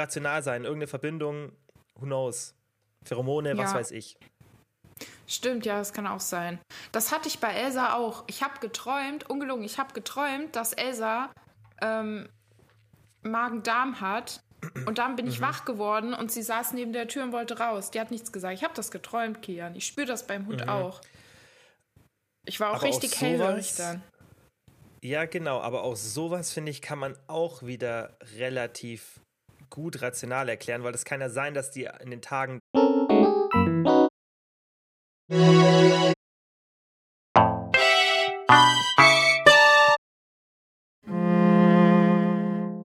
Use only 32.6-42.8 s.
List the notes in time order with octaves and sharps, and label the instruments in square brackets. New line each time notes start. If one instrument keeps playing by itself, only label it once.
[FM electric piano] C4 C#4 A4 A#4
G#3 A3 C#4 D#4 F#4
G4 G#4
F#2 A#3 B5 E6
E3
C#4 D#4 F#4 B4
[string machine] E3 F#4 C#5 B5
[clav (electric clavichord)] F2 A2
[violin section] G4 E5 F#5 [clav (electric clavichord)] C5
[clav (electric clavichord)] B2 D4 [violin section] B5 G6
[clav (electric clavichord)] C#3 E4 [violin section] E5 D6 C#7
[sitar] D5 [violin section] A5 A#5
[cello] F3 G#3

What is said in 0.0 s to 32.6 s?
rational sein. Irgendeine Verbindung, who knows. Pheromone, was Ja. weiß ich. Stimmt, ja, das kann auch sein. Das hatte ich bei Elsa auch. Ich habe geträumt, ungelogen, ich habe geträumt, dass Elsa ähm, Magen-Darm hat. Und dann bin ich wach geworden und sie saß neben der Tür und wollte raus. Die hat nichts gesagt. Ich habe das geträumt, Kian. Ich spüre das beim Hund auch. Ich war auch Aber richtig hellhörig dann. Ja, genau, aber auch sowas, finde ich, kann man auch wieder relativ gut rational erklären, weil es kann ja sein, dass dir in den Tagen